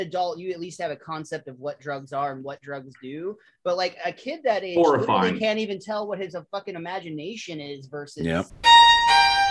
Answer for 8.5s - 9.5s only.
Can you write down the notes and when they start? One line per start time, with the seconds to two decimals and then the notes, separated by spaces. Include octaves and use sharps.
8.63 A#5
9.07 G5